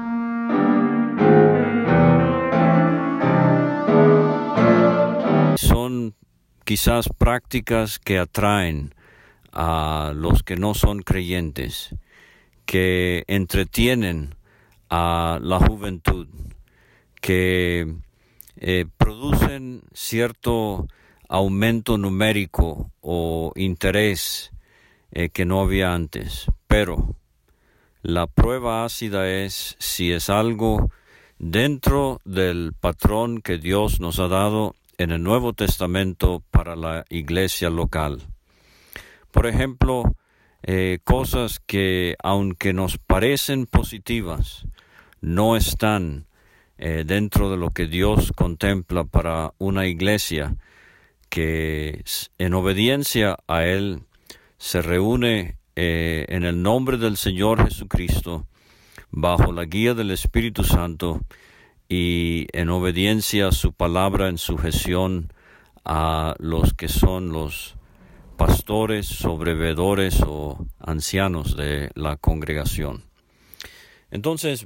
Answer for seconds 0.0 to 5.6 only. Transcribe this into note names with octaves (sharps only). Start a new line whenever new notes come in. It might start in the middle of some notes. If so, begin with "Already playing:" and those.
Already playing: A#3
D3 G3 B3 D4
G#2 D#3 G#3 A3 C4 F4
B3
A#3
E2 C3 E3 B3
C4
E3 A3 C4 C#4 E4
D4
C#4
D4
D4
C#4
C3 E3 G3 C4 D4 D#4
D#3 G#3 B3 E4
A#2 F3 A3 C#4 F4
C4
D#3 G3 B3 C#4 E4